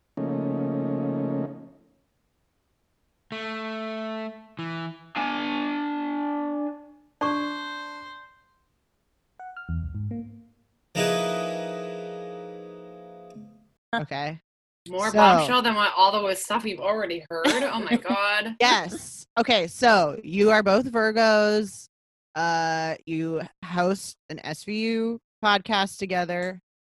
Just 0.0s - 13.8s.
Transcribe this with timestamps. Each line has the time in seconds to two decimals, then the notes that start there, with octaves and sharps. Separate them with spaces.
0.17 C#3 F3 A3 A#3 C#4 D#4
3.32 A3
4.59 E3
5.17 D4 G#5
7.21 D4 C5 D5 C#6
9.39 F#5
9.57 F6
9.69 E2
9.83 C2
9.95 G#2
10.11 A#3
10.95 F3 A#3 D#4 E4 G#4 B4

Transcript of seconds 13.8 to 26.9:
okay More So- bombshell than what all the stuff you've already heard. Oh my god. yes. Okay, so you are both Virgos. Uh you host an SVU podcast together.